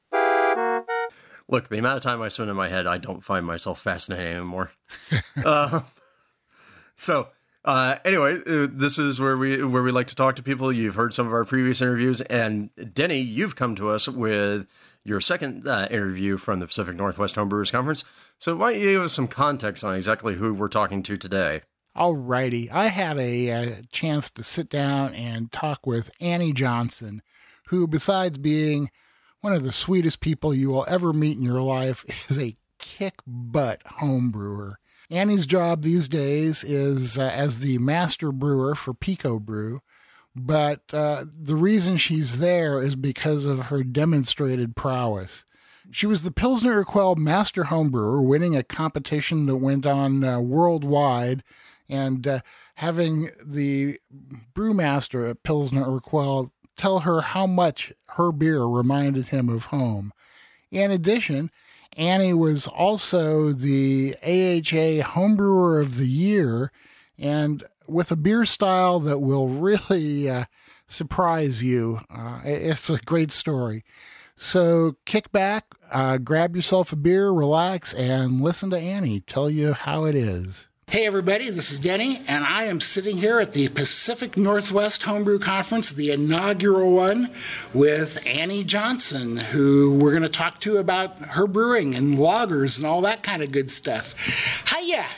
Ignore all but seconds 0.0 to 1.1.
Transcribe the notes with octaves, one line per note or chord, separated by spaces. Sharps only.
E4 G4 G#4 B4 F5 D6
A#3 F#4
A#4 F#5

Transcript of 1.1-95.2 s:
look. The amount of time I spend in my head, I don't find myself fascinating anymore. uh, so uh, anyway, uh, this is where we where we like to talk to people. You've heard some of our previous interviews, and Denny, you've come to us with your second uh, interview from the Pacific Northwest Homebrewers Conference. So why don't you give us some context on exactly who we're talking to today? Alrighty, I had a, a chance to sit down and talk with Annie Johnson, who, besides being one of the sweetest people you will ever meet in your life, is a kick butt homebrewer. Annie's job these days is uh, as the master brewer for PicoBrew, but uh, the reason she's there is because of her demonstrated prowess. She was the Pilsner Urquell Master Homebrewer, winning a competition that went on uh, worldwide and uh, having the brewmaster at Pilsner Urquell tell her how much her beer reminded him of home. In addition, Annie was also the AHA Homebrewer of the Year and with a beer style that will really uh, surprise you. Uh, it's a great story. So kick back, uh, grab yourself a beer, relax, and listen to Annie tell you how it is. Hey, everybody, this is Denny, and I am sitting here at the Pacific Northwest Homebrew Conference, the inaugural one, with Annie Johnson, who we're going to talk to about her brewing and lagers and all that kind of good stuff. Hiya!